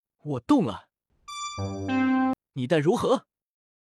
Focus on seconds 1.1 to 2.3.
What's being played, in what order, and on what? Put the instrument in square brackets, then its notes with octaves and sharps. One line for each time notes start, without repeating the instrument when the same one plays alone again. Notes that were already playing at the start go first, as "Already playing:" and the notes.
[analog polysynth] D6
G2
C4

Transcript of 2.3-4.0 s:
你待如何？”